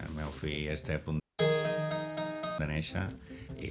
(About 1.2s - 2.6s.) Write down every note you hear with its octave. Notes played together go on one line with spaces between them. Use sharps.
D#3 G#4
D#4
D#4
D#4
D#4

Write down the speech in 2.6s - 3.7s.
de néixer i